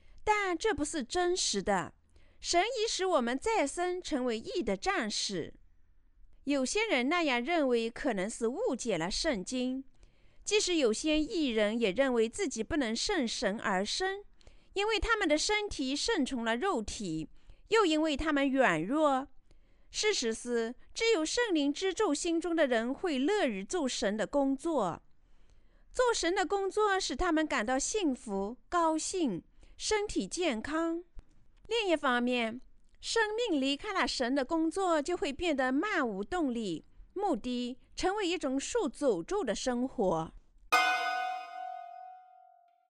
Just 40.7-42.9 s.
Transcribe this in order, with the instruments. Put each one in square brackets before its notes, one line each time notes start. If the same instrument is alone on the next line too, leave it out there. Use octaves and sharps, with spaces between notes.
[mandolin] F5 F#5 C6 D#6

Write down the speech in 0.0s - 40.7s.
但这不是真实的。神已使我们再生成为义的战士。有些人那样认为，可能是误解了圣经。即使有些义人也认为自己不能胜神而生，因为他们的身体顺从了肉体。又因为他们软弱，事实是，只有圣灵之住心中的人会乐于做神的工作。做神的工作使他们感到幸福、高兴、身体健康。另一方面，生命离开了神的工作，就会变得漫无动力，目的成为一种受诅咒的生活。